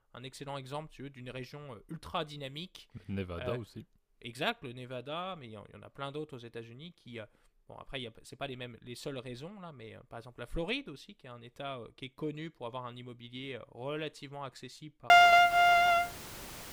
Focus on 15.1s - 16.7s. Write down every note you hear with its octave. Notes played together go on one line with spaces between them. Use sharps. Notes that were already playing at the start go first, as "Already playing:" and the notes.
Already playing: F5
F5